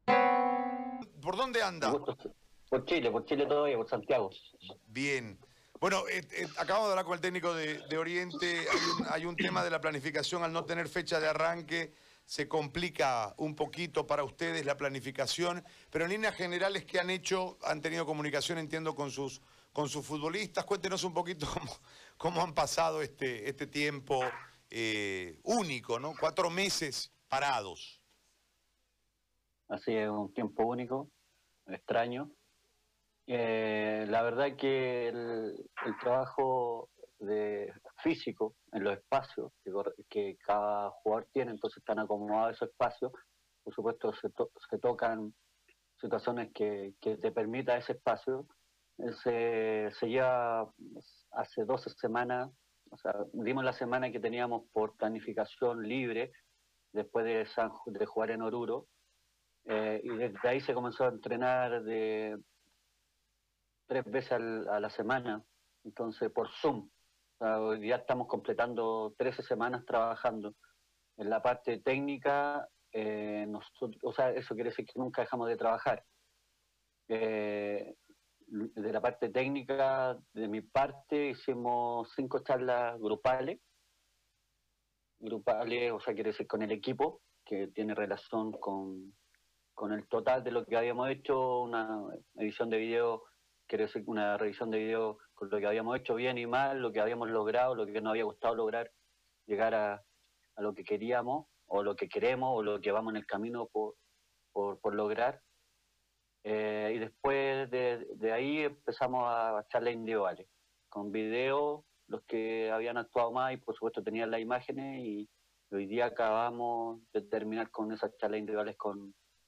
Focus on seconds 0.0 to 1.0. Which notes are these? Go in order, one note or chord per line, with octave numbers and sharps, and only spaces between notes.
B3 C4 B4 C#5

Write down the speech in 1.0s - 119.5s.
¿Por dónde anda? Por Chile, por Chile todavía, por Santiago. Bien. Bueno, eh, eh, acabamos de hablar con el técnico de, Oriente. Hay un, tema de la planificación. Al no tener fecha de arranque, se complica un poquito para ustedes la planificación. Pero en líneas generales, ¿qué han hecho? Han tenido comunicación, entiendo, con sus, con sus futbolistas. Cuéntenos un poquito cómo, cómo han pasado este, este tiempo eh, único, ¿no? Cuatro meses parados. Así es, un tiempo único, extraño. Eh, la verdad que el, trabajo de físico en los espacios que, cada jugador tiene, entonces están acomodados esos espacios, por supuesto se, tocan situaciones que, te permita ese espacio, se, se lleva hace 12 semanas, o sea, dimos la semana que teníamos por planificación libre, después de, de jugar en Oruro. Eh, y desde ahí se comenzó a entrenar de tres veces a la semana, entonces por Zoom. Hoy ya estamos completando 13 semanas trabajando. En la parte técnica, eh, nosotros, o sea, eso quiere decir que nunca dejamos de trabajar. Eh, de la parte técnica, de mi parte, hicimos cinco charlas grupales grupales, o sea, quiere decir con el equipo, que tiene relación con, con el total de lo que habíamos hecho, una edición de video, quiere decir una revisión de video con lo que habíamos hecho bien y mal, lo que habíamos logrado, lo que nos había gustado lograr, llegar a, lo que queríamos, o lo que queremos, o lo que vamos en el camino por, por, lograr. Eh, y después de, de, ahí empezamos a charlas individuales, con video los que habían actuado más y por supuesto tenían las imágenes y hoy día acabamos de terminar con esas charlas individuales con,